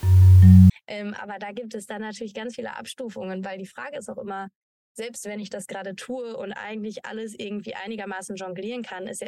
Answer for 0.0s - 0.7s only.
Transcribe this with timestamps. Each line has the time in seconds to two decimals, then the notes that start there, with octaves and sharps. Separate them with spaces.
0.03 F#2
0.23 F#2
0.43 F#3